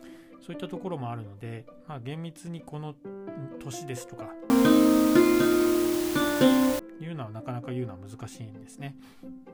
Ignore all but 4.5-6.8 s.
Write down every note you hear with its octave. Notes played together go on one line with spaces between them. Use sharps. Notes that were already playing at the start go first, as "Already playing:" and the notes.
Already playing: A#3 C4
D#4
F4
D#4
D4
C4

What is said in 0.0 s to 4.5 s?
そういったところもあるので、まあ、厳密にこの年ですとか